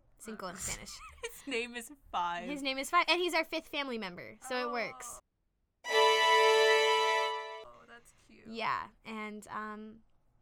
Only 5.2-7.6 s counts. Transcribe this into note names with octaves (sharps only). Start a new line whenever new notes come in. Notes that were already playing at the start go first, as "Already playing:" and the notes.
A4 D5 E5 B5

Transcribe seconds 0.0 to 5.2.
Cinco in Spanish. His name is Five. His name is Five, and he's our fifth family member, so it works.